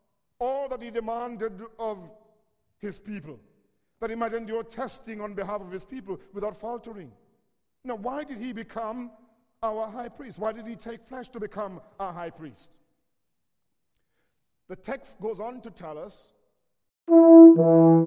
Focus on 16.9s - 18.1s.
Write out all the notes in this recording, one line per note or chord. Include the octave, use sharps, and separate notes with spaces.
E4
E3